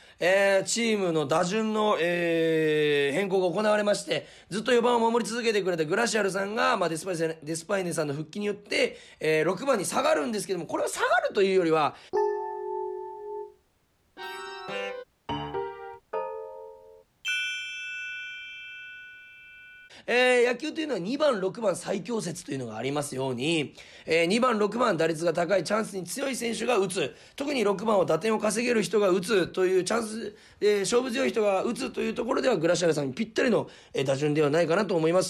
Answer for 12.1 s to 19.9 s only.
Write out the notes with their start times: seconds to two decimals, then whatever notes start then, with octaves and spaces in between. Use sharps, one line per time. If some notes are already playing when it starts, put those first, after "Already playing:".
12.13 F#4 G#4 A5
14.18 F#4 G4 G5 A#5 E6
14.68 G3 B4 C5
15.29 D2 A#5 F#7
15.54 G4 A#4
16.13 A4 C5 D#5 A5 A#5
17.25 F#6 D7 E7 G7